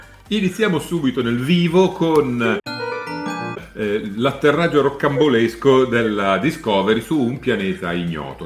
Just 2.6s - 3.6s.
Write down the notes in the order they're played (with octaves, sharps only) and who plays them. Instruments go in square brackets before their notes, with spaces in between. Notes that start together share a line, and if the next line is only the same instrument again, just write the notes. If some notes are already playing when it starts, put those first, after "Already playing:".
[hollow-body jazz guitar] A#2 B3 [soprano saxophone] D4 [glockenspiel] F6 F#6 D#7
[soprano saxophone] A#4 [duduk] B4
[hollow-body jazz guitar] A4 [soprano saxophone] D6
[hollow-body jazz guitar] E2 [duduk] D4 [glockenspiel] A#5 B6
[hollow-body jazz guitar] F3 G#3 A#3 [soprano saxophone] G#5 [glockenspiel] D6 G6 D#7
[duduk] A#2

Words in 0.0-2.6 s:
Iniziamo subito nel vivo con